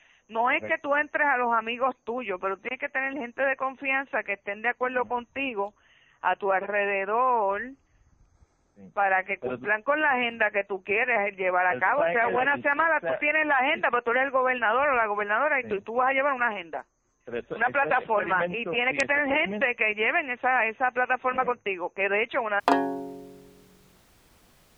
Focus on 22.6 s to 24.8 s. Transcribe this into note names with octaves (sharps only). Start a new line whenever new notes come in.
C#3 F#3